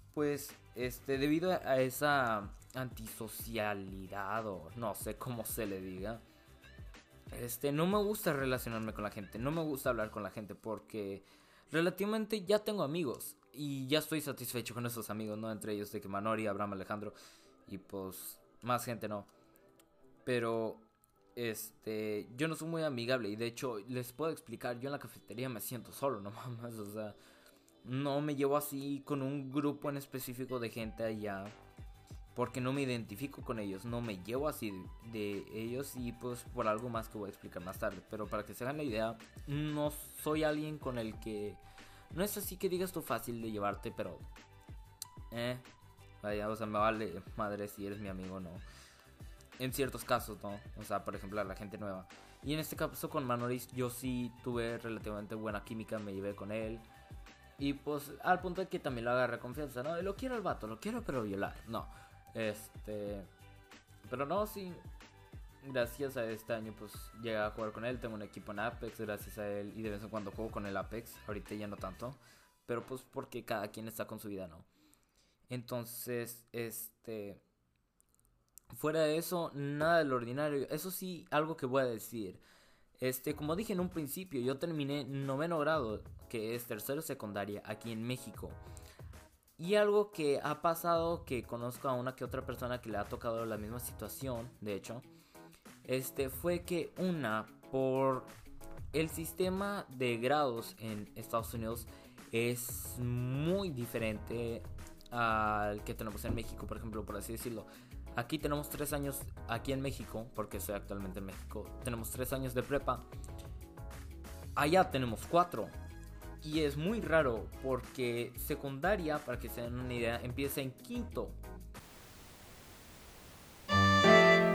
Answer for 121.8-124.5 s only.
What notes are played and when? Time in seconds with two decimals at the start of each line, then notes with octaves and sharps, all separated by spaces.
123.70 G2 D5
124.04 F3 A3 G4 D#5 E5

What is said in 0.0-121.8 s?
pues, este, debido a esa antisocialidad o no sé cómo se le diga, este, no me gusta relacionarme con la gente, no me gusta hablar con la gente porque relativamente ya tengo amigos y ya estoy satisfecho con esos amigos, ¿no? Entre ellos de que Manori, Abraham, Alejandro y pues más gente no. Pero este, yo no soy muy amigable y de hecho les puedo explicar, yo en la cafetería me siento solo, no mames, o sea, no me llevo así con un grupo en específico de gente allá. Porque no me identifico con ellos, no me llevo así de, ellos y pues por algo más que voy a explicar más tarde. Pero para que se hagan la idea, no soy alguien con el que... No es así que digas tú fácil de llevarte, pero... Eh, vaya, o sea, me vale madre si eres mi amigo o no. En ciertos casos, ¿no? O sea, por ejemplo, a la gente nueva. Y en este caso con Manoris yo sí tuve relativamente buena química, me llevé con él. Y pues al punto de que también lo agarré confianza, ¿no? Lo quiero al vato, lo quiero pero violar. No. Este... Pero no, sí. Gracias a este año pues llegué a jugar con él. Tengo un equipo en Apex gracias a él. Y de vez en cuando juego con el Apex. Ahorita ya no tanto. Pero pues porque cada quien está con su vida, ¿no? Entonces, este... Fuera de eso, nada del ordinario. Eso sí, algo que voy a decir. Este, como dije en un principio, yo terminé noveno grado, que es tercero secundaria, aquí en México. Y algo que ha pasado, que conozco a una que otra persona que le ha tocado la misma situación, de hecho, este, fue que una, por el sistema de grados en Estados Unidos es muy diferente al que tenemos en México, por ejemplo, por así decirlo. Aquí tenemos tres años, aquí en México, porque estoy actualmente en México, tenemos tres años de prepa. Allá tenemos cuatro. Y es muy raro porque secundaria, para que se den una idea, empieza en quinto